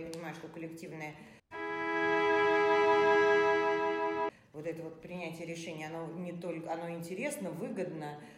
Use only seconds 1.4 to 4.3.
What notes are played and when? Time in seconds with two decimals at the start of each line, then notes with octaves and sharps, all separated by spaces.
1.56 E4 G#4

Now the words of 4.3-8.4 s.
вот это вот принятие решения, оно не только, оно интересно, выгодно,